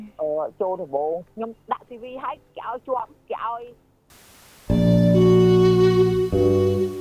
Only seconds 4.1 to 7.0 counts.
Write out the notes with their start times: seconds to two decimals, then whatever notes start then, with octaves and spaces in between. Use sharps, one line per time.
4.70 A#1 D5
5.13 F#4
6.04 F#4
6.32 G2 F#4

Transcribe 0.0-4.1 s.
អឺ ចូលដំបងខ្ញុំដាក់ CV ឲ្យគេឲ្យជាប់គេឲ្យ